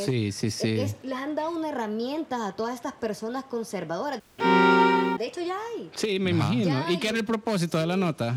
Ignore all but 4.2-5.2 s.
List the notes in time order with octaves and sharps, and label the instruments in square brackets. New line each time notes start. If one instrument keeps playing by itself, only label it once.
[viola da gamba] F#3 C4 G4 [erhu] A#4